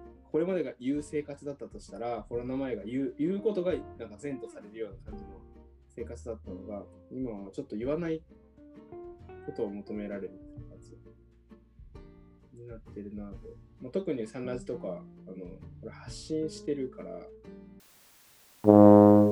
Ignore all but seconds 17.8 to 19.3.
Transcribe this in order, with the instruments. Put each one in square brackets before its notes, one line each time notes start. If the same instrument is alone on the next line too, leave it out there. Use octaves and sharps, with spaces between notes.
[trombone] G#2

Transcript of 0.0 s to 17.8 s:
これまでが言う生活だったとしたら、コロナ前が言う言うことがなんか善とされるような感じの生活だったのが、今はちょっと言わないことを求められる生活。になってるなと。まあ、特にサンラジとか、あの、これ発信してるから、